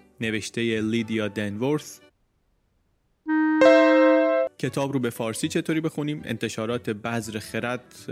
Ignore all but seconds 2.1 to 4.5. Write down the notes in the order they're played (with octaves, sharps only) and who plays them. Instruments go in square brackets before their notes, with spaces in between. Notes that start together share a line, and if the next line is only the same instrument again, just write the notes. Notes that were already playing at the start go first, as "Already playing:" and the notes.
[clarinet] D#4
[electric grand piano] C5 E5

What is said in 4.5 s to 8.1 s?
کتاب رو به فارسی چطوری بخونیم؟ انتشارات بذر خرد